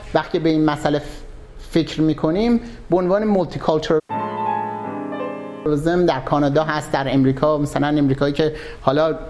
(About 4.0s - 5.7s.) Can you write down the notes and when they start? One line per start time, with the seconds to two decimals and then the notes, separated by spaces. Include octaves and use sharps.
4.09 A2 F3 G#3 A5
4.19 C6
4.28 B5
4.37 A5
4.46 G#5
4.83 C3 E3 G#3 D4
5.12 D5
5.19 C5